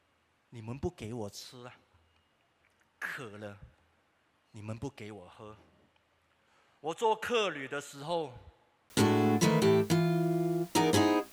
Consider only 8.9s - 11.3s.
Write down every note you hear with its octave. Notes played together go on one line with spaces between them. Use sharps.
A2 G#3 A3 C#4 D4 F#4
D#3 E3 A3 A#3 B4 C5
A2 E3 G4 E5
E3 F4
E3 B3 D#4 G#4 A#4 D5
B3 D#4 E4 G#4 C5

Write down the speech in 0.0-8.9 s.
你们不给我吃啊；渴了，你们不给我喝；我做客旅的时候，